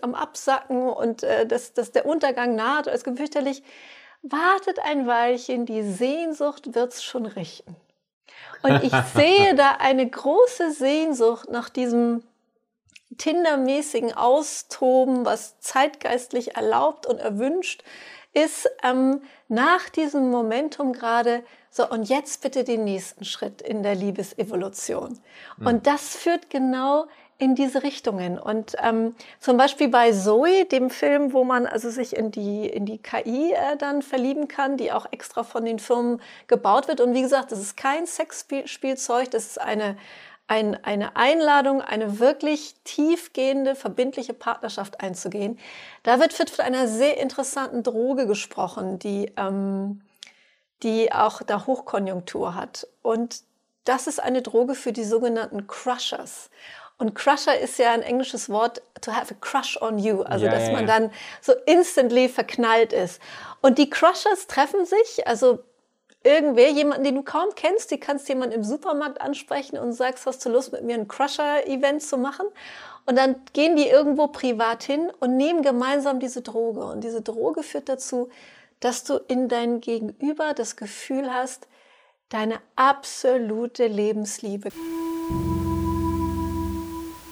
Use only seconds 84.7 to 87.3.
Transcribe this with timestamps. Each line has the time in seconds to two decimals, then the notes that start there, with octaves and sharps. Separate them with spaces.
84.74 E4
85.30 C2 F2